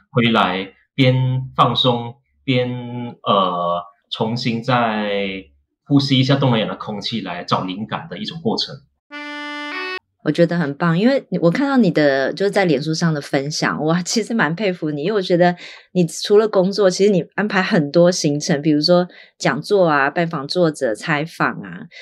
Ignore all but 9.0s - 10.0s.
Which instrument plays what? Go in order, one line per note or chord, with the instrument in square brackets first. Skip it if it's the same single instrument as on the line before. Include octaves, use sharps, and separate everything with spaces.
[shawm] D4
F#4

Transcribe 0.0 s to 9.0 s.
回来边放松边呃重新再呼吸一下东南亚的空气，来找灵感的一种过程。